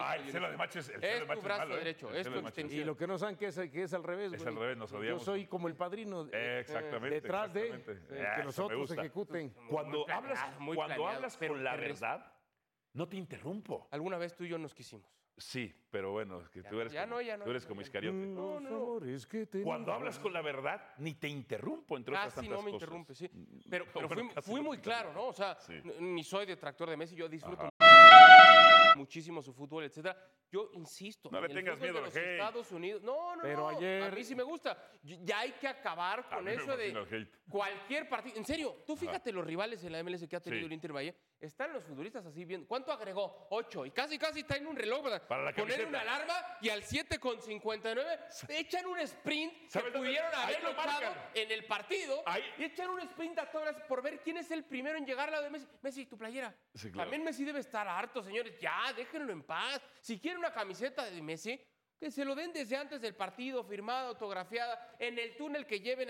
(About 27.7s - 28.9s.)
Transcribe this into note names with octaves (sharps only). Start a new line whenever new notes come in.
E5
F#5
E5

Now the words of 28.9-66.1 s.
muchísimo su fútbol, etcétera. Yo insisto. No le tengas miedo de al los hate. Estados Unidos. No, no, Pero no. ayer- A mí sí me gusta. Ya hay que acabar A con eso de cualquier partido. En serio, tú fíjate los rivales en la MLS que ha tenido Sí. el Inter Valle. Están los futbolistas así viendo. ¿Cuánto agregó? Ocho. Y casi, casi está en un reloj. Para la Poner una alarma y al 7 con 59 echan un sprint que pudieron marcan. echado en el partido Ahí. y echar un sprint a todas por ver quién es el primero en llegar a la de Messi. Messi, tu playera. Sí, claro. También Messi debe estar harto, señores. Ya, déjenlo en paz. Si quiere una camiseta de Messi, que se lo den desde antes del partido, firmada, autografiada, en el túnel que lleven